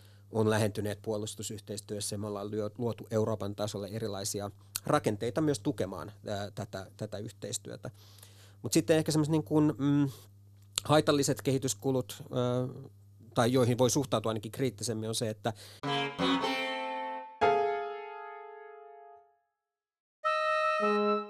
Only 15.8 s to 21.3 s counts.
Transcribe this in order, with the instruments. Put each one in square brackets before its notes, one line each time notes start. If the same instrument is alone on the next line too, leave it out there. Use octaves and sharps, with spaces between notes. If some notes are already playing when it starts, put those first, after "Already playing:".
[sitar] C#3 A#3
F2 F#3 B3
A3 C4 A4
[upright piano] G#4 A4 F5 G#5
[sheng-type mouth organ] D#5 [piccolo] E6
[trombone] G#3 [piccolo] E6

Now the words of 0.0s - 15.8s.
on lähentyneet puolustusyhteistyössä ja me ollaan luotu Euroopan tasolle erilaisia rakenteita myös tukemaan ää, tätä, tätä yhteistyötä. Mutta sitten ehkä semmoiset niin mm, haitalliset kehityskulut, ää, tai joihin voi suhtautua ainakin kriittisemmin, on se, että